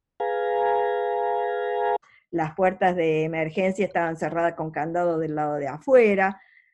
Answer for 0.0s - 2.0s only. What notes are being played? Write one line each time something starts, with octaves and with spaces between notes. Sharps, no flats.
G#4 B4 F5 G#5 A#5